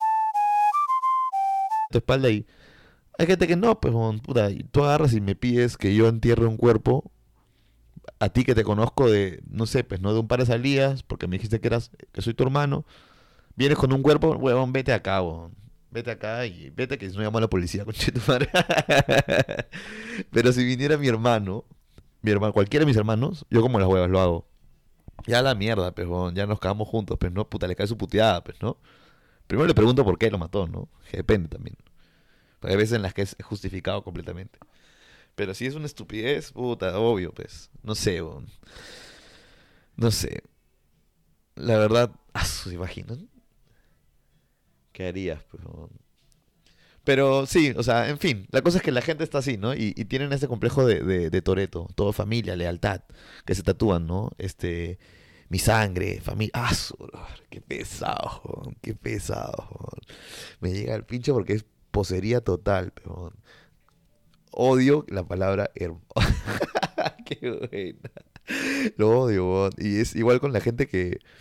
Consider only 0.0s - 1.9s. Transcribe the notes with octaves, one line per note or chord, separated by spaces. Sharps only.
A5
G#5
D6
C6
C6
G5
A5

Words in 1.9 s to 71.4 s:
tu espalda y hay gente que no, pues puta, tú agarras y me pides que yo entierre un cuerpo a ti que te conozco de, no sé, pues no de un par de salidas, porque me dijiste que eras, que soy tu hermano, vienes con un cuerpo, huevón, vete acá, huevón. Vete acá y vete que si no llamo a la policía, conche tu madre. Pero si viniera mi hermano, mi hermano, cualquiera de mis hermanos, yo como las huevas lo hago. Ya la mierda, pues, ya nos cagamos juntos, pues, ¿no? Puta, le cae su puteada, pues, ¿no? Primero le pregunto por qué lo mató, ¿no? Depende también. Porque hay veces en las que es justificado completamente. Pero si es una estupidez, puta, obvio, pues. No sé. No sé. La verdad, ah, ¿se imaginan? ¿Qué harías, pues? Pero sí, o sea, en fin, la cosa es que la gente está así, ¿no? Y, tienen ese complejo de, de, de Toreto, todo familia, lealtad, que se tatúan, ¿no? Este, mi sangre, familia. ¡Ah, qué pesado, qué pesado! Me llega el pincho porque es posería total, pero odio la palabra hermoso. qué buena. Lo odio, weón. y es igual con la gente que,